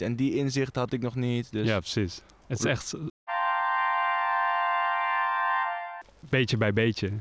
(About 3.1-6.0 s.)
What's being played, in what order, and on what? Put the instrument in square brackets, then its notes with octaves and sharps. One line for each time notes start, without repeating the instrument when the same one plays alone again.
[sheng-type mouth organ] F5 G5 A5 A#5 C6 D6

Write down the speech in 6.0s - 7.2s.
beetje bij beetje.